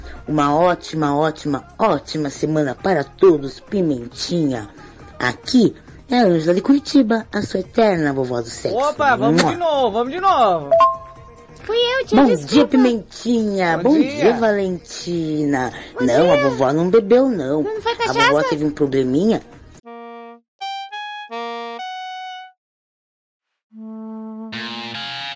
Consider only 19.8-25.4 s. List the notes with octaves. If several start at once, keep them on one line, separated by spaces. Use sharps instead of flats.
A#3
G5
G#5
A#3
F#5
A3
A#2
F5 G#5